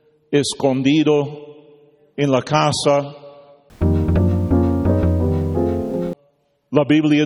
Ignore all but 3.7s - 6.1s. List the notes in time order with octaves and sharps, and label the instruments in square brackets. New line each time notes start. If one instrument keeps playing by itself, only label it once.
[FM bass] F2 [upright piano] D#3 G3 A#3 D#4
[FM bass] F2
[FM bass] F#2 [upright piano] F3 A#3 D4
[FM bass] F2 [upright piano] C#3 F3 A#3 C#4 F4
[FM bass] F#2 [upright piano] B3 D#4 G#4 C#5
[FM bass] F2
[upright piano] D#3 G3 B3
A3 C4 F4 G#4
F3 G#3 C4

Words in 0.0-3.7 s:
escondido en la casa,